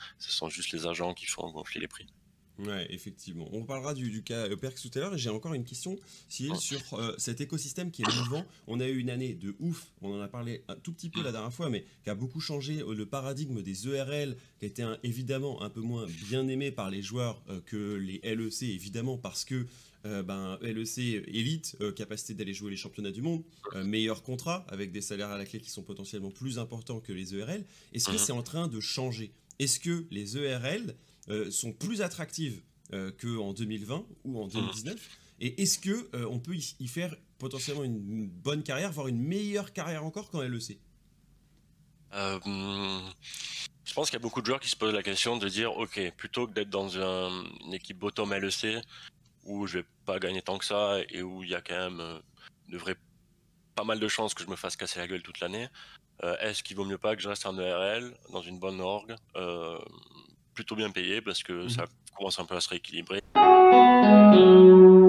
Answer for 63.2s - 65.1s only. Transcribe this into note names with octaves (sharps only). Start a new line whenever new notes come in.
G#4
F#4
B3
G#3
F#3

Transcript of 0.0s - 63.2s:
ce sont juste les agents qui font gonfler les prix. Ouais, effectivement. On parlera du, du cas euh, Perks tout à l'heure et j'ai encore une question, Cyril, sur euh, cet écosystème qui est mouvant. On a eu une année de ouf, on en a parlé un tout petit peu la dernière fois, mais qui a beaucoup changé euh, le paradigme des ERL, qui été évidemment un peu moins bien aimé par les joueurs que les LEC, évidemment, parce que ben, LEC élite, capacité d'aller jouer les championnats du monde, meilleur contrat avec des salaires à la clé qui sont potentiellement plus importants que les ERL. Est-ce que mhm. c'est en train de changer? Est-ce que les ERL euh, sont plus attractives euh, qu'en 2020 ou en 2019 mmh. Et est-ce que euh, on peut y, faire potentiellement une bonne carrière, voire une meilleure carrière encore quand elle le sait? Je pense qu'il y a beaucoup de joueurs qui se posent la question de dire, ok, plutôt que d'être dans une équipe bottom LEC où je vais pas gagner tant que ça et où il y a quand même de vrai pas mal de chances que je me fasse casser la gueule toute l'année, est-ce qu'il vaut mieux pas que je reste en ERL dans une bonne org plutôt bien payé parce que mhm. ça commence un peu à se rééquilibrer.